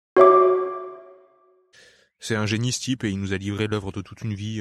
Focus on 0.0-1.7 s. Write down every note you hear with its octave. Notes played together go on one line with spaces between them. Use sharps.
F#4 C#5 E5 D6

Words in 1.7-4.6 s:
C'est un génie ce type et il nous a livré l'œuvre de toute une vie,